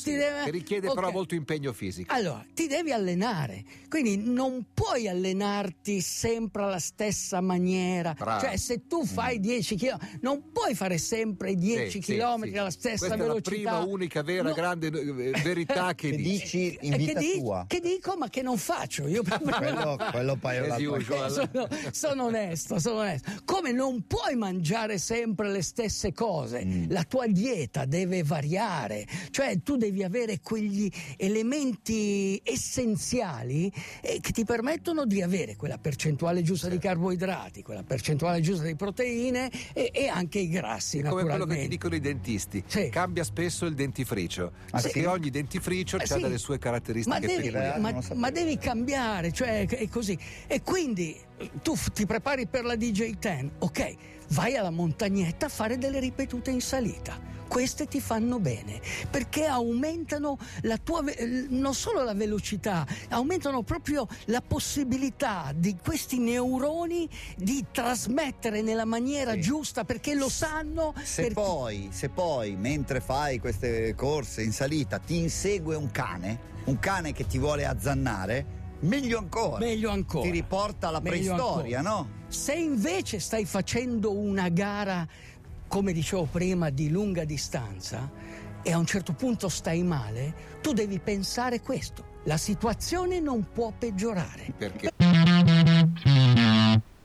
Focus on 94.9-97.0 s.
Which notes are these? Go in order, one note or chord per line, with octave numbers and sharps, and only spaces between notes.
F3
E3
F3
E3
E3
C#3
C3
B2
A#2
A2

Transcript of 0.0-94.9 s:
sia, deve- che richiede però Ok. molto impegno fisico. Allora, ti devi allenare, quindi non puoi allenarti sempre alla stessa maniera. Bravo. Cioè, se tu fai 10 km, non puoi fare sempre 10 Sì, sì, km sì. alla stessa Questa velocità. è la prima, unica, vera, No. grande eh, verità che Che dici. dici in Eh, che, vita di- tua. che dico, ma che non faccio. Io Quello, quello poi è cosa. sono, sono onesto, sono onesto. Come non puoi mangiare sempre le stesse cose, Mm. la tua dieta deve variare, cioè tu devi avere quegli elementi essenziali eh, che ti permettono di avere quella percentuale giusta di carboidrati, quella percentuale giusta di proteine e, e anche i grassi, Come quello che ti dicono i dentisti, Sì. cambia spesso il dentifricio, Ah, perché sì? ogni dentifricio Eh, ha sì. delle sue caratteristiche ma devi, ma- ma devi cambiare, cioè è così. E quindi eh, tu f- ti prepari per la DJ10, ok, vai alla montagnetta a fare delle ripetute in salita. Queste ti fanno bene perché aumentano la tua non solo la velocità, aumentano proprio la possibilità di questi neuroni di trasmettere nella maniera Sì. giusta perché lo sanno. Se perché- poi, se poi, mentre fai queste corse in salita, ti insegue un cane, un cane che ti vuole azzannare, meglio ancora. Meglio ancora. Ti riporta alla Meglio preistoria, ancora. no? Se invece stai facendo una gara, come dicevo prima, di lunga distanza e a un certo punto stai male, tu devi pensare questo. La situazione non può peggiorare. Perché?